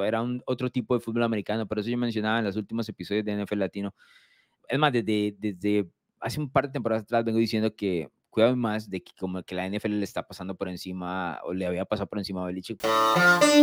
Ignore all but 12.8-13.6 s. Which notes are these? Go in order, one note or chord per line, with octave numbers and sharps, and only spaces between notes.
A2
F3
D4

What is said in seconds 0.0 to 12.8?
Era un otro tipo de fútbol americano. Por eso yo mencionaba en los últimos episodios de NFL Latino. Es más, desde, desde hace un par de temporadas atrás vengo diciendo que cuidado más de que como que la NFL le está pasando por encima o le había pasado por encima a Belichick